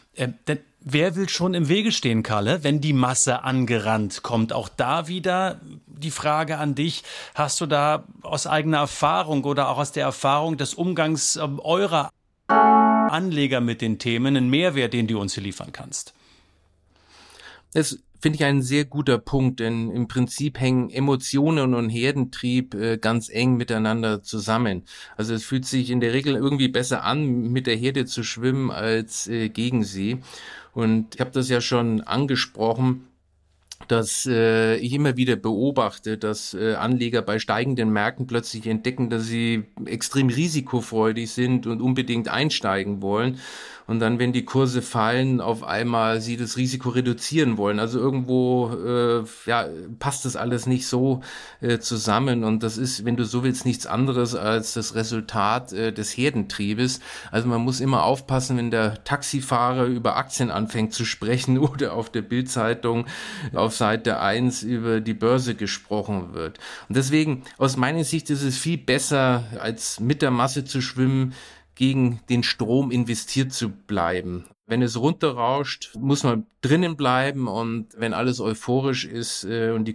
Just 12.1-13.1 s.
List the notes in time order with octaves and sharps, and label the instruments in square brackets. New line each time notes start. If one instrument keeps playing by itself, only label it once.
[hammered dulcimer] A3 C#4 F#4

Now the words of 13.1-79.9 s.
Anleger mit den Themen einen Mehrwert, den du uns hier liefern kannst? Es finde ich ein sehr guter Punkt, denn im Prinzip hängen Emotionen und Herdentrieb äh, ganz eng miteinander zusammen. Also es fühlt sich in der Regel irgendwie besser an, mit der Herde zu schwimmen als äh, gegen sie. Und ich habe das ja schon angesprochen. dass äh, ich immer wieder beobachte, dass äh, Anleger bei steigenden Märkten plötzlich entdecken, dass sie extrem risikofreudig sind und unbedingt einsteigen wollen und dann, wenn die Kurse fallen, auf einmal sie das Risiko reduzieren wollen. Also irgendwo äh, ja, passt das alles nicht so äh, zusammen und das ist, wenn du so willst, nichts anderes als das Resultat äh, des Herdentriebes. Also man muss immer aufpassen, wenn der Taxifahrer über Aktien anfängt zu sprechen oder auf der Bildzeitung auf Seite 1 über die Börse gesprochen wird. Und deswegen, aus meiner Sicht ist es viel besser, als mit der Masse zu schwimmen, gegen den Strom investiert zu bleiben. Wenn es runterrauscht, muss man drinnen bleiben und wenn alles euphorisch ist äh, und die